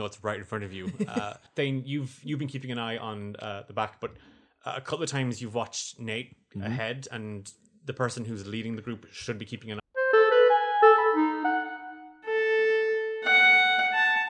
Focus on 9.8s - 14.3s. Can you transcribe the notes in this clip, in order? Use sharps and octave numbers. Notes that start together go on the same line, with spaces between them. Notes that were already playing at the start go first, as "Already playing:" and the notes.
C5
A4
B4
G#5
A4
B5
D#4
F#5
A4
F#5
A5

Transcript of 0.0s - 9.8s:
though it's right in front of you. Uh, Thane, you've you've been keeping an eye on uh, the back, but uh, a couple of times you've watched Nate ahead, and the person who's leading the group should be keeping an